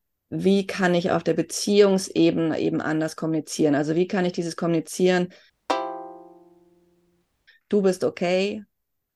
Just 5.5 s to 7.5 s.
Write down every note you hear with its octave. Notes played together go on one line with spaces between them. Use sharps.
F3 E4 G4